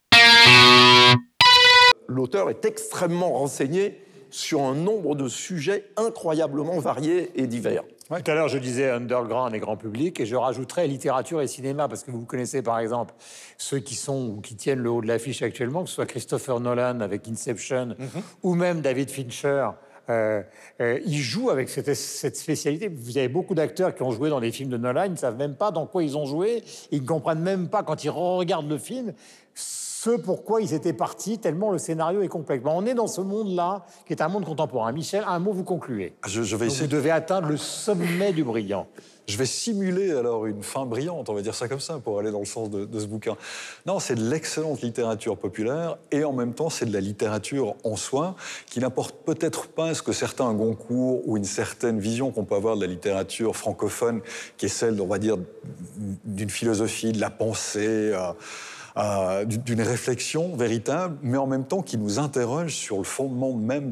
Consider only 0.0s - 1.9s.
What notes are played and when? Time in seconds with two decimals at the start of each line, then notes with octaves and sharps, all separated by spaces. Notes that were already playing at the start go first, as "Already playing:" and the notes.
0.13 A#3
0.46 B2
1.41 B4 B5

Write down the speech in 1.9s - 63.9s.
l'auteur est extrêmement renseigné sur un nombre de sujets incroyablement variés et divers. Tout à l'heure, je disais underground et grand public, et je rajouterais littérature et cinéma, parce que vous connaissez par exemple ceux qui sont ou qui tiennent le haut de l'affiche actuellement, que ce soit Christopher Nolan avec Inception, ou même David Fincher. Euh, euh, il joue avec cette, cette spécialité. Vous avez beaucoup d'acteurs qui ont joué dans les films de Nolan, ils ne savent même pas dans quoi ils ont joué, ils ne comprennent même pas quand ils regardent le film ce pourquoi ils étaient partis, tellement le scénario est complexe. Bon, on est dans ce monde-là, qui est un monde contemporain. Michel, un mot, vous concluez. Je, je vais Donc, essayer vous devez atteindre le sommet du brillant. Je vais simuler alors une fin brillante, on va dire ça comme ça, pour aller dans le sens de, de ce bouquin. Non, c'est de l'excellente littérature populaire et en même temps c'est de la littérature en soi qui n'apporte peut-être pas ce que certains Goncourt ou une certaine vision qu'on peut avoir de la littérature francophone, qui est celle, on va dire, d'une philosophie, de la pensée. euh, euh, d'une réflexion véritable, mais en même temps qui nous interroge sur le fondement même